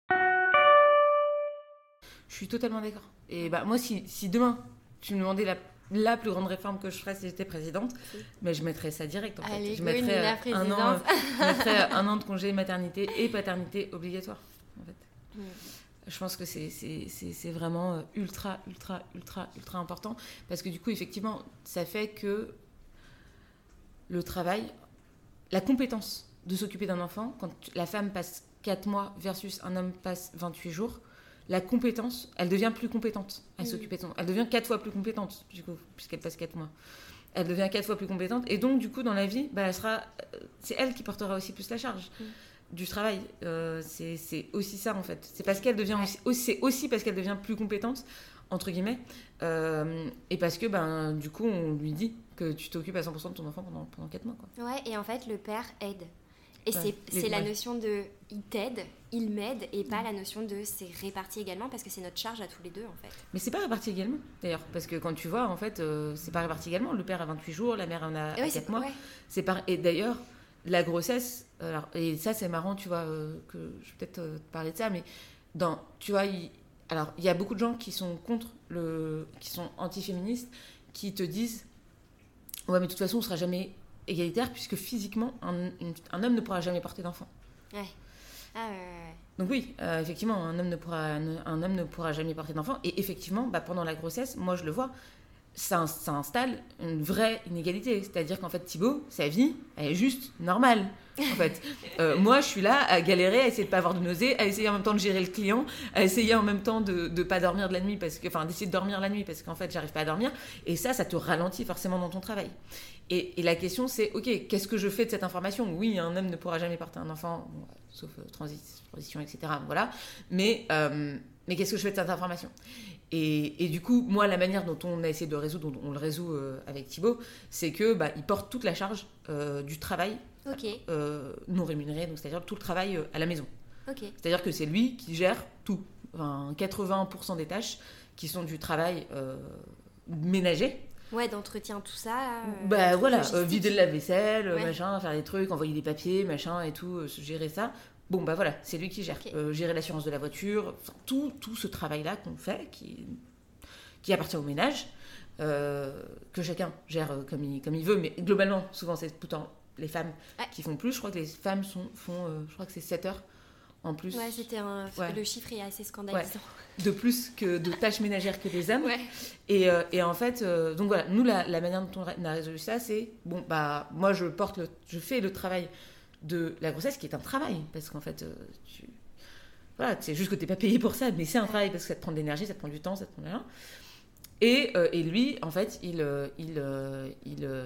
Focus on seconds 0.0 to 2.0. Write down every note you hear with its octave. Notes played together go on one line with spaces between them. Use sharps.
F#4
D5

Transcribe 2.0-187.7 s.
je suis totalement d'accord et bah moi si, si demain tu me demandais la la plus grande réforme que je ferais si j'étais présidente, Oui. mais je mettrais ça direct en fait. Allez, je mettrais euh, un an, présidente. je mettrais un an de congé maternité et paternité obligatoire en fait. Je pense que c'est- vraiment euh, ultra, ultra, ultra, ultra important. Parce que du coup, effectivement, ça fait que le travail, la compétence de s'occuper d'un enfant, quand la femme passe 4 mois versus un homme passe 28 jours, la compétence, elle devient plus compétente à Mhm. s'occuper de son... Elle devient 4 fois plus compétente, du coup, puisqu'elle passe 4 mois. Elle devient 4 fois plus compétente. Et donc, du coup, dans la vie, bah, elle sera... euh, c'est elle qui portera aussi plus la charge Mhm. du travail. Euh, c'est aussi ça, en fait. C'est parce qu'elle devient aussi, aussi parce qu'elle devient plus compétente, entre guillemets, euh, et parce que, ben, du coup, on lui dit que tu t'occupes à 100% de ton enfant pendant, pendant 4 mois, quoi. Ouais, et en fait, le père aide. Et Ouais, c'est la ouais. notion de il t'aide, il m'aide, et pas la notion de c'est réparti également, parce que c'est notre charge à tous les deux, en fait. Mais c'est pas réparti également, d'ailleurs, parce que quand tu vois, en fait, euh, c'est pas réparti également. Le père a 28 jours, la mère en a Et ouais, 4 c'est- mois. C'est par... Et d'ailleurs, la grossesse, alors, et ça c'est marrant, tu vois, euh, que je vais peut-être te parler de ça, mais dans, tu vois, il... alors il y a beaucoup de gens qui sont contre le, qui sont anti-féministes, qui te disent, ouais, mais de toute façon, on sera jamais égalitaire puisque physiquement, un, un homme ne pourra jamais porter d'enfant. Ouais. Ah, ouais, ouais, ouais. Donc oui, euh, effectivement, un homme ne pourra, un, un homme ne pourra jamais porter d'enfant. Et effectivement, bah, pendant la grossesse, moi je le vois, ça, ça installe une vraie inégalité. C'est-à-dire qu'en fait, Thibaut, sa vie, elle est juste normale. En fait, Euh, moi, je suis là à galérer, à essayer de pas avoir de nausées, à essayer en même temps de gérer le client, à essayer en même temps de ne pas dormir de la nuit parce que, enfin, d'essayer de dormir la nuit parce qu'en fait, j'arrive pas à dormir. Et ça, ça te ralentit forcément dans ton travail. Et, et la question, c'est, ok, qu'est-ce que je fais de cette information? Oui, un homme ne pourra jamais porter un enfant, bon, sauf euh, transi- transition, etc. Voilà. Mais, euh, mais qu'est-ce que je fais de cette information? Et, et du coup, moi, la manière dont on a essayé de le résoudre, dont on le résout euh, avec Thibaut, c'est que bah, il porte toute la charge euh, du travail Ok, euh, non rémunéré, donc c'est-à-dire tout le travail euh, à la maison. ok. C'est-à-dire que c'est lui qui gère tout. Enfin, 80% des tâches qui sont du travail ménager. Ouais, d'entretien, tout ça. bah voilà, vider le lave-vaisselle, euh, Ouais. machin, faire des trucs, envoyer des papiers, machin et tout, gérer ça. Bon bah voilà, c'est lui qui gère. Euh, gérer l'assurance de la voiture, tout, tout ce travail-là qu'on fait, qui, qui appartient au ménage, euh, que chacun gère euh, comme il, comme il veut, mais globalement, souvent c'est pourtant les femmes Ouais. qui font plus. Je crois que les femmes sont, font, euh, je crois que c'est 7 heures en plus. Ouais, c'était un. Ouais. Le chiffre est assez scandalisant. de plus que de tâches ménagères que les hommes. Ouais. Et, euh, et en fait, euh, donc voilà, nous, la, la manière dont on a résolu ça, c'est bon, bah, moi, je porte le, je fais le travail de la grossesse, qui est un travail, parce qu'en fait, euh, tu, voilà, c'est juste que t'es pas payé pour ça, mais c'est un travail parce que ça te prend de l'énergie, ça te prend du temps, ça te prend de l'argent. Et, euh, et lui, en fait, il, euh, il, euh, il,